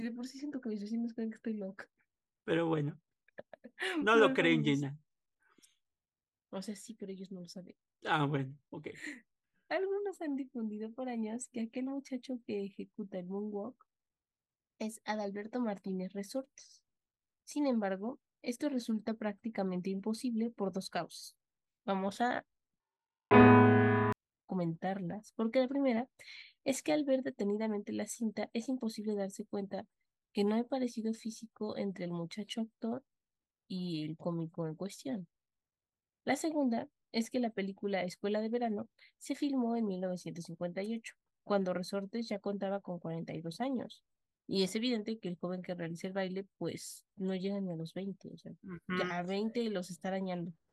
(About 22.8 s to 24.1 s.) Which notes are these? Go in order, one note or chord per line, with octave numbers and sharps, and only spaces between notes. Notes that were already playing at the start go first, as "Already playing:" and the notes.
A2 G#3 B3